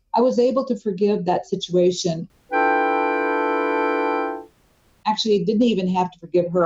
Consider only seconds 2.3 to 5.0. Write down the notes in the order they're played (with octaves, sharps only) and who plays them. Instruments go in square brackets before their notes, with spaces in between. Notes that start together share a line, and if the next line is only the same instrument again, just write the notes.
[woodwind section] D4 E4 F4 A4 B4 G5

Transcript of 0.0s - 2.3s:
I was able to forgive that situation.